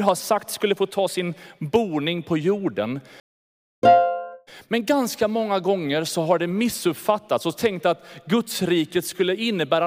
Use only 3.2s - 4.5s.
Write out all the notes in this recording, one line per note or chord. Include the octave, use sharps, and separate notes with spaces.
C5 F5